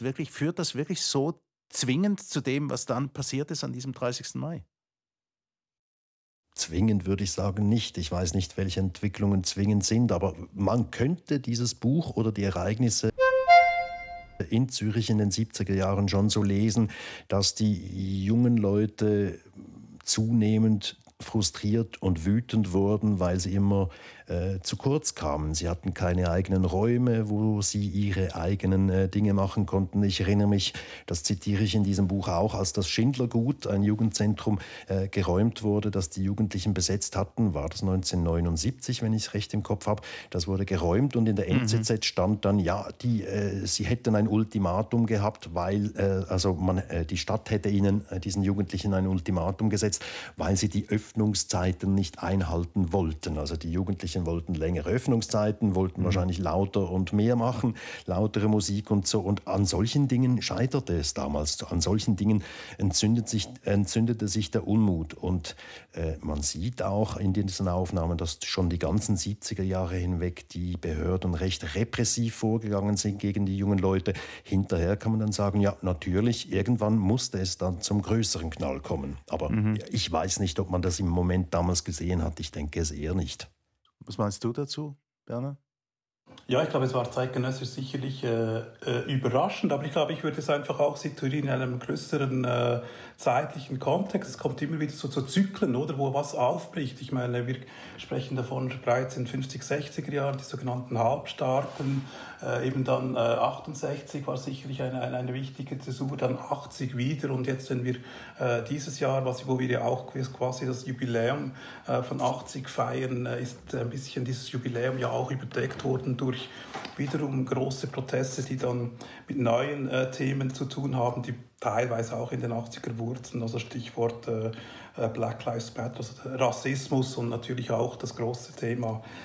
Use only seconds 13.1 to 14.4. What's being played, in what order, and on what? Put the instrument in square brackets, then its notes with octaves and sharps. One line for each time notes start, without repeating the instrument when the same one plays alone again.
[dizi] C5
F5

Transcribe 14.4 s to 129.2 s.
in Zürich in den 70er Jahren schon so lesen, dass die jungen Leute zunehmend frustriert und wütend wurden, weil sie immer äh, zu kurz kamen. Sie hatten keine eigenen Räume, wo sie ihre eigenen äh, Dinge machen konnten. Ich erinnere mich, das zitiere ich in diesem Buch auch, als das Schindlergut, ein Jugendzentrum, äh, geräumt wurde, das die Jugendlichen besetzt hatten, war das 1979, wenn ich es recht im Kopf habe. Das wurde geräumt und in der NZZ mhm. stand dann, ja, die, äh, sie hätten ein Ultimatum gehabt, weil äh, also man, äh, die Stadt hätte ihnen, diesen Jugendlichen ein Ultimatum gesetzt, weil sie die Öffnungszeiten nicht einhalten wollten. Also die Jugendlichen wollten längere Öffnungszeiten, wollten mhm. wahrscheinlich lauter und mehr machen, lautere Musik und so. Und an solchen Dingen scheiterte es damals. An solchen Dingen entzündet sich, entzündete sich der Unmut. Und äh, man sieht auch in diesen Aufnahmen, dass schon die ganzen 70er Jahre hinweg die Behörden recht repressiv vorgegangen sind gegen die jungen Leute. Hinterher kann man dann sagen, ja, natürlich, irgendwann musste es dann zum größeren Knall kommen. Aber mhm. ich weiß nicht, ob man das das im Moment damals gesehen hat. Ich denke es eher nicht. Was meinst du dazu, Berner? Ja, ich glaube, es war zeitgenössisch sicherlich äh, äh, überraschend, aber ich glaube, ich würde es einfach auch situieren in einem größeren äh, zeitlichen Kontext. Es kommt immer wieder so zu Zyklen, oder, wo was aufbricht. Ich meine, wir sprechen davon bereits in 50, 60er Jahren, die sogenannten Halbstarken, äh, eben dann äh, 68 war sicherlich eine, eine, eine wichtige Zäsur, dann 80 wieder und jetzt, wenn wir äh, dieses Jahr, was, wo wir ja auch quasi das Jubiläum äh, von 80 feiern, äh, ist ein bisschen dieses Jubiläum ja auch überdeckt worden durch wiederum große Proteste, die dann mit neuen äh, Themen zu tun haben, die teilweise auch in den 80er Wurzeln, also Stichwort äh, äh, Black Lives Matter, also Rassismus und natürlich auch das große Thema,